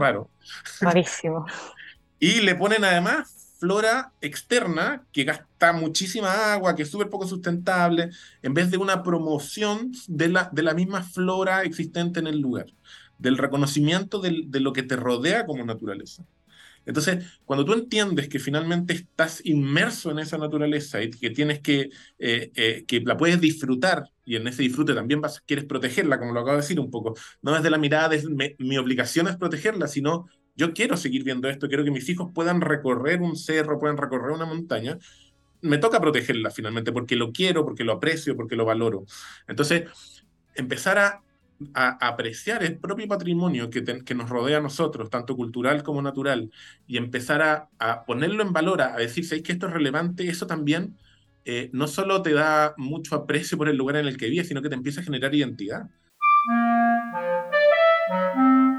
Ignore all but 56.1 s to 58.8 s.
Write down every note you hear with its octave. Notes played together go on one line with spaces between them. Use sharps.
D6
A#3
F3
D5
E5
F#3
C4